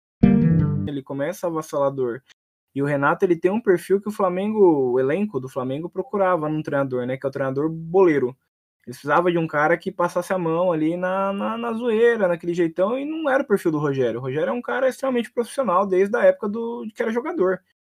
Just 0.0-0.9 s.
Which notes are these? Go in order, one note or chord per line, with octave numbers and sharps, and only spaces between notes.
D3 G3 A#3
E3
G2
D3